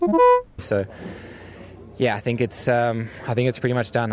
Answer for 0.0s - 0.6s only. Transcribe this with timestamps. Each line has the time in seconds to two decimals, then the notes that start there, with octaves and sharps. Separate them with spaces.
0.02 F4
0.07 G#3
0.13 E4
0.18 B4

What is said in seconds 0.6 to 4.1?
So yeah, I think it's um, I think it's pretty much done.